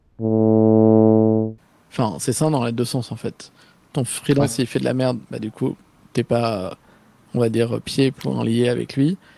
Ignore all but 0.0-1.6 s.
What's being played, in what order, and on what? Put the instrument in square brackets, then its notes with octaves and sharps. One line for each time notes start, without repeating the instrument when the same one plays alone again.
[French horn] A2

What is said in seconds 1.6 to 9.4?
Enfin, c'est ça dans les deux sens en fait. Ton freelance, s'il fait de la merde, bah du coup, t'es pas, on va dire, pied pour lié avec lui.